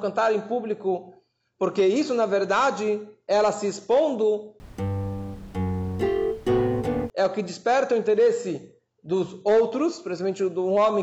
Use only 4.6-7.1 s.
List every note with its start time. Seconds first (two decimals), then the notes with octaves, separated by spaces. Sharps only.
4.78 G2
5.55 F#2
5.99 A3 F4 G4
6.46 A2 C3 B3 F#4
6.84 D#2 A#2 B3 D4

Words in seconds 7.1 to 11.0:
é o que desperta o interesse dos outros, principalmente do homem